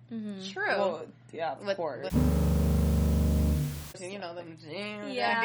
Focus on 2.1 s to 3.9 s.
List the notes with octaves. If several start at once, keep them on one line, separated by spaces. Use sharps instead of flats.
D2 B3